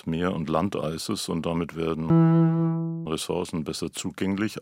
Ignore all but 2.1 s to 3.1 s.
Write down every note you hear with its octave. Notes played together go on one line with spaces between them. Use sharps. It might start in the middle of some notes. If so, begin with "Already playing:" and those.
Already playing: E3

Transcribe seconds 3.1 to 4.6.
Ressourcen besser zugänglich,